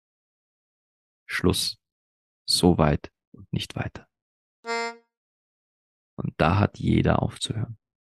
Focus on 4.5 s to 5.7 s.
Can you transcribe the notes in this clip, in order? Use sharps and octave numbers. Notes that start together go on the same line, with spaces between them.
A#3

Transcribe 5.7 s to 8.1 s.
Und da hat jeder aufzuhören.